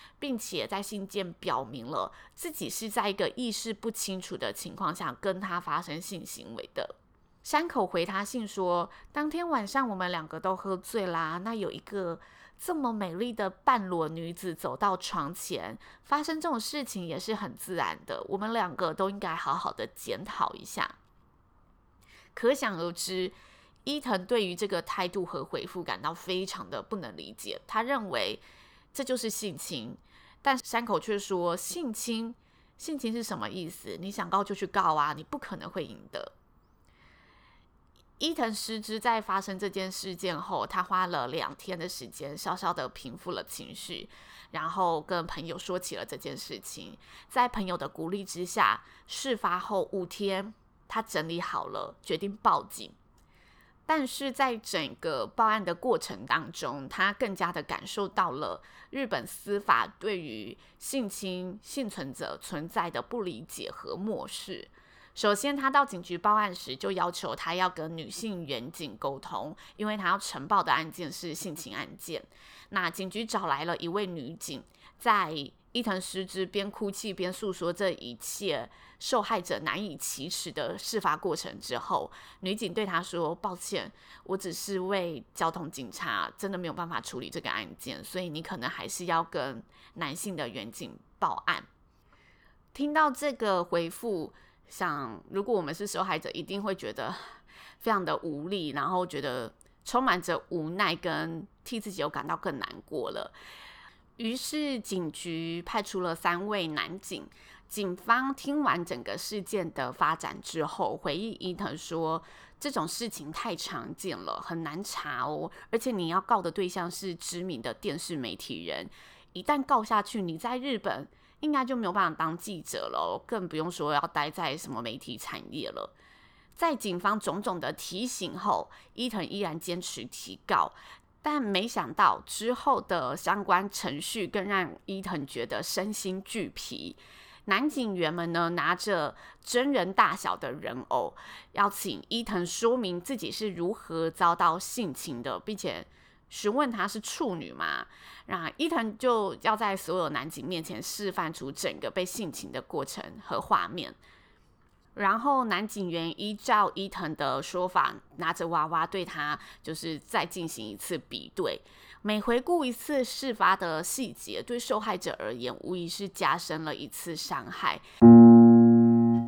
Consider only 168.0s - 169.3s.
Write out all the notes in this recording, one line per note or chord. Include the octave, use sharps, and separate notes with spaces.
A#2